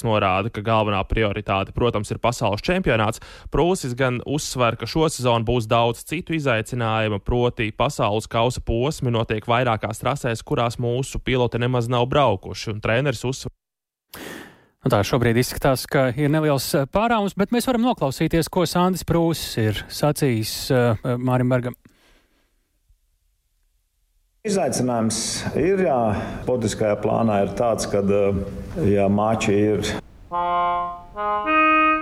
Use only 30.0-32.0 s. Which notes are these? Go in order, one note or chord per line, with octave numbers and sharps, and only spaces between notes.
F3
G#3
D#4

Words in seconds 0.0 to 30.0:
norāda, ka galvenā prioritāte, protams, ir pasaules čempionāts. Prūsis gan uzsver, ka šo sezonu būs daudz citu izaicinājumu, proti pasaules kausa posmi notiek vairākās trasēs, kurās mūsu piloti nemaz nav braukuši, un treneris uzsver. Nu tā šobrīd izskatās, ka ir neliels pārāvums, bet mēs varam noklausīties, ko Sandis Prūsis ir sacījis uh, Mārim Bergam. Izaicinājums ir, jā, politiskajā plānā ir tāds, ka, ja mači ir